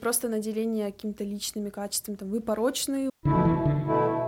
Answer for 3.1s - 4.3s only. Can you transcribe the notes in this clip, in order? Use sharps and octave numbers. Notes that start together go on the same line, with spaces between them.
B2 D3 A3 E4
F3
E3
D3
B2 A3 E4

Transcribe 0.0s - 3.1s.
просто наделение какими-то личными качествами. Там, вы порочные,